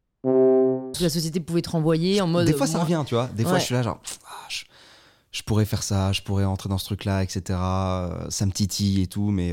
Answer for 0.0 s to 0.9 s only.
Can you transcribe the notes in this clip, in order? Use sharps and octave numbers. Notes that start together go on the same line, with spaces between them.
C3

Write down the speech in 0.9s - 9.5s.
ce que la société pouvait te renvoyer en mode. des fois, ça revient, tu vois. Des fois, Ouais. je suis là, genre, ah, je, je pourrais faire ça, je pourrais rentrer dans ce truc-là, etc. Euh, Ça me titille et tout, mais.